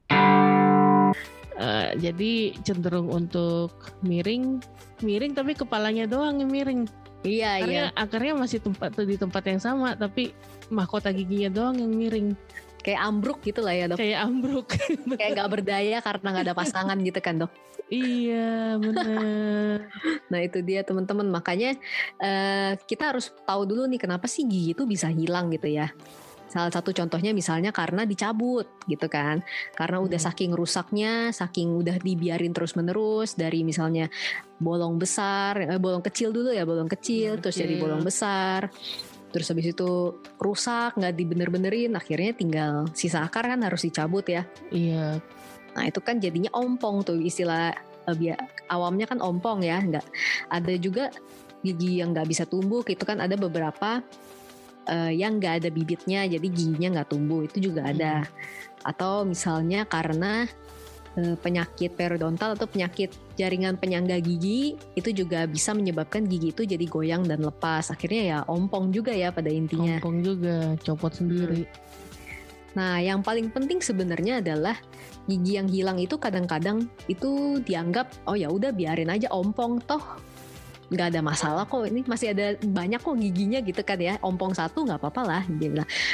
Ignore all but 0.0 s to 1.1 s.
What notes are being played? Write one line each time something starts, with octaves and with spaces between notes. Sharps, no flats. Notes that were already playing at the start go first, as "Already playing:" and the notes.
D3 G3